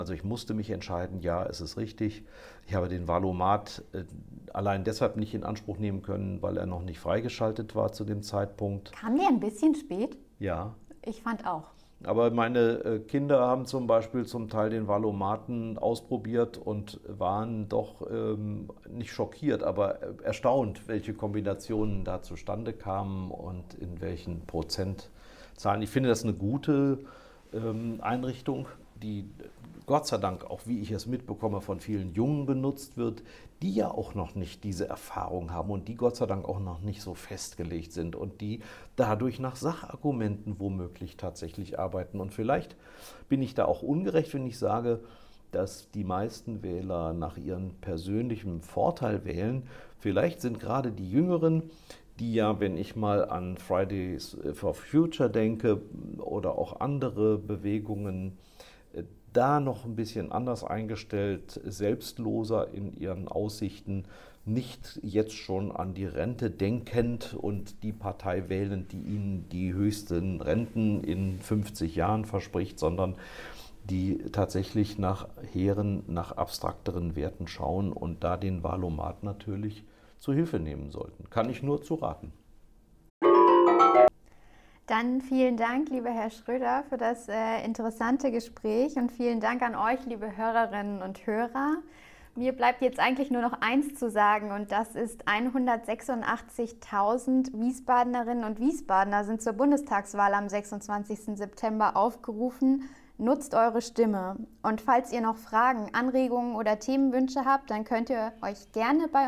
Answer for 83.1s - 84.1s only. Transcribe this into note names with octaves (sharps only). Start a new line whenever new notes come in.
D4 D#4 F4 G4 A4 C#5
A4 D5 B5
D4 F4 C5 A#5 C6
E4 A#4 F5 G#5 D#6
G5 G#5 C#6 E6
F#4 C5 D#5 F#5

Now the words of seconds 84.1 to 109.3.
Dann vielen Dank, lieber Herr Schröder, für das äh, interessante Gespräch und vielen Dank an euch, liebe Hörerinnen und Hörer. Mir bleibt jetzt eigentlich nur noch eins zu sagen und das ist 186.000 Wiesbadenerinnen und Wiesbadener sind zur Bundestagswahl am 26. September aufgerufen, Nutzt eure Stimme. Und falls ihr noch Fragen, Anregungen oder Themenwünsche habt, dann könnt ihr euch gerne bei